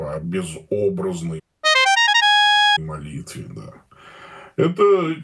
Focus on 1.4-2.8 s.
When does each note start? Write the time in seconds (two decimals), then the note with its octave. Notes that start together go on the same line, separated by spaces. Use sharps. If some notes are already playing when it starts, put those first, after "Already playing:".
1.65 D#5
1.75 C5
1.85 G5
1.96 A#5
2.08 G#5
2.14 A#5
2.22 G#5